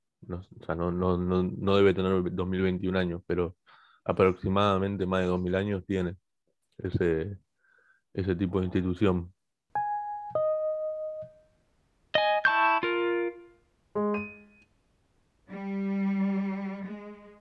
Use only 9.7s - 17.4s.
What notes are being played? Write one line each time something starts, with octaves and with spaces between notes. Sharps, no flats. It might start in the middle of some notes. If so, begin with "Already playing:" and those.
G#5
D#5
D#5 G#5
E4 A5 C#6 G6
F4 A#4
G#3
D#7
G3
G#3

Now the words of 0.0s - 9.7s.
no, o sea, no, no, no, no debe tener 2021 años, pero aproximadamente más de 2000 años tiene ese, ese tipo de institución.